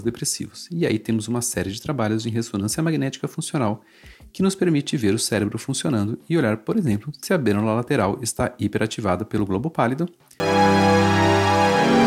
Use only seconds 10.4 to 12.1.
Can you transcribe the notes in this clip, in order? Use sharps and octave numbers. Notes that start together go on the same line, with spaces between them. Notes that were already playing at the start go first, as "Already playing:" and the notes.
Already playing: G2 E3 G3 G#5
A#5
G#5
C#3 E3 A#3 G5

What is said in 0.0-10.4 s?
depressivos. E aí temos uma série de trabalhos em ressonância magnética funcional que nos permite ver o cérebro funcionando e olhar, por exemplo, se a bênula lateral está hiperativada pelo globo pálido